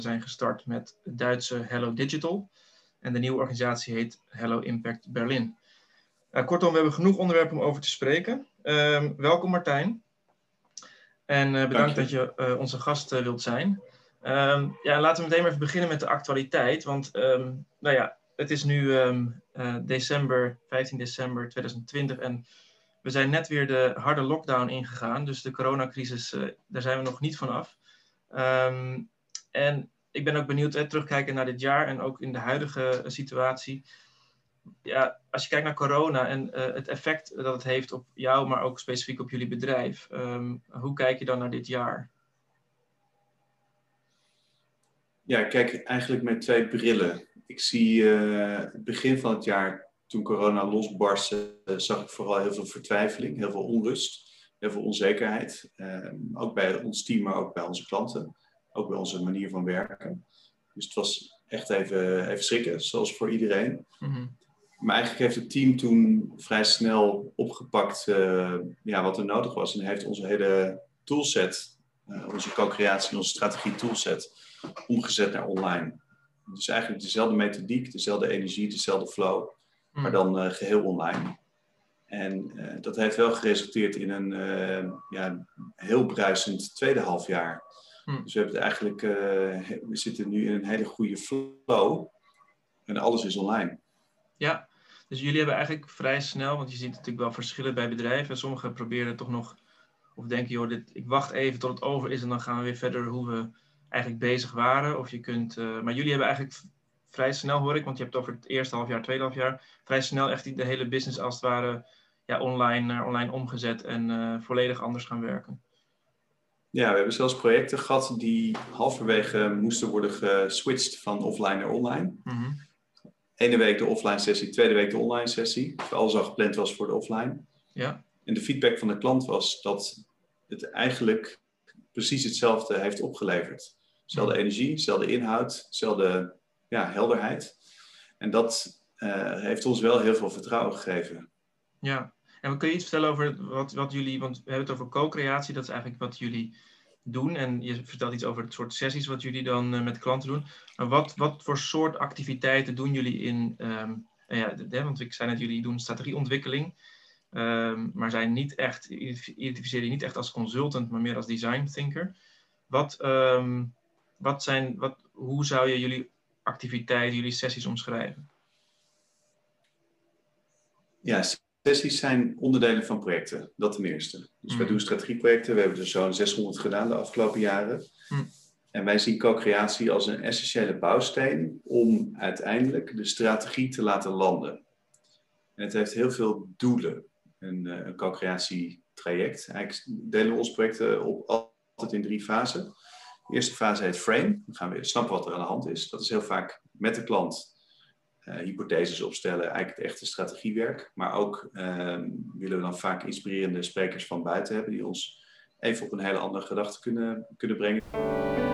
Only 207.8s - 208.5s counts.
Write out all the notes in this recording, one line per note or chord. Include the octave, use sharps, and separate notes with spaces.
D3 G3 A3 C#4 G4 B4
B3